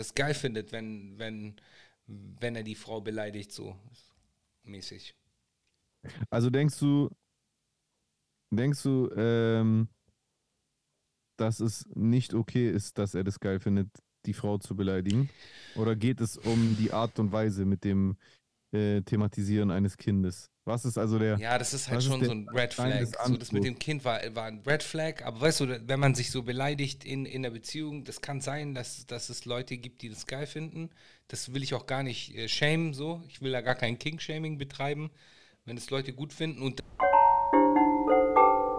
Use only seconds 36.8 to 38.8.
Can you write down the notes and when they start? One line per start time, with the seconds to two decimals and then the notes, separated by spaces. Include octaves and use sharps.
37.00 C#5 F#5 C6
37.13 A5 A#5 C6
37.53 D4 E4 G4 C5
37.76 D#4 F#5
38.07 A4 C5 F#5
38.36 G4 B4 G5 A5 D6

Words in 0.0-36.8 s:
das geil findet, wenn, wenn, wenn er die Frau beleidigt, so mäßig. Also denkst du, denkst du, ähm, dass es nicht okay ist, dass er das geil findet, die Frau zu beleidigen? Oder geht es um die Art und Weise mit dem äh, Thematisieren eines Kindes? Was ist also der. Ja, das ist halt schon der so ein Red Flag. So, das mit dem Kind war, war ein Red Flag, aber weißt du, wenn man sich so beleidigt in, in der Beziehung, das kann sein, dass, dass es Leute gibt, die das geil finden. Das will ich auch gar nicht äh, shamen, so. Ich will da gar kein King-Shaming betreiben, wenn es Leute gut finden und